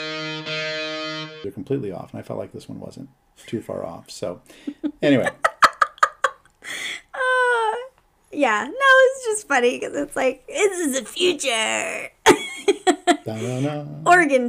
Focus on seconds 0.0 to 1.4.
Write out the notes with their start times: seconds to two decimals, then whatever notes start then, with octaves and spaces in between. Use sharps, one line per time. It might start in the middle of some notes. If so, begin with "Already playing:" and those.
Already playing: D#3
0.47 D#3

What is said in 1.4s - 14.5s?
are completely off, and I felt like this one wasn't too far off. So anyway, Uh, yeah, no, it's just funny because it's like, this is the future. Oregon